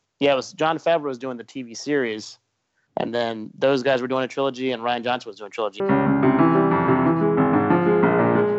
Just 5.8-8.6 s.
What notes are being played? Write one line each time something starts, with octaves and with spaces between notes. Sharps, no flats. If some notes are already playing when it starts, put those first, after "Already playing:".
Already playing: G3
C#2
C#2
C3
E3
G3
F2
C3
E3
G#3
G#1
G#2
F3
G#3
A#1
A#2
G#3